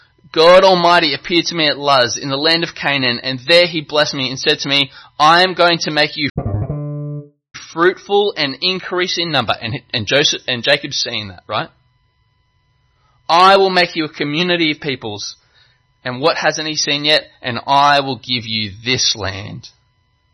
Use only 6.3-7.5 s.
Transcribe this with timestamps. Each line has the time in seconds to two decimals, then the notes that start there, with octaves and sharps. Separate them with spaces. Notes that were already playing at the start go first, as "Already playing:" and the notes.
6.38 C3
6.46 G2
6.53 G#2
6.61 C3
6.69 D3